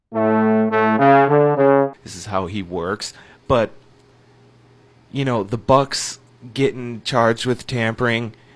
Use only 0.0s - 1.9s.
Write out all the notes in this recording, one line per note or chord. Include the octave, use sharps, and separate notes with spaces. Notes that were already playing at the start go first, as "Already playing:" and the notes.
A2 A3
A2 A3
C#3
D3
C#3